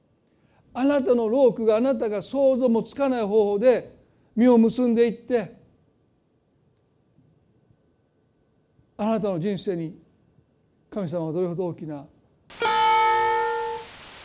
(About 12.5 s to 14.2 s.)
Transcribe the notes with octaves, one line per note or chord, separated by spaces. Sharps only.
A#4 A5